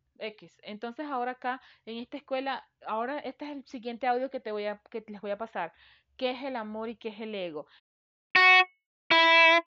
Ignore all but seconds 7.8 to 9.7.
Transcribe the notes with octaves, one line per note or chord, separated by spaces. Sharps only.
F#4
E4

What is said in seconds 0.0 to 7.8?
X. Entonces ahora acá en esta escuela, ahora este es el siguiente audio que te voy a que les voy a pasar. Qué es el amor y qué es el ego.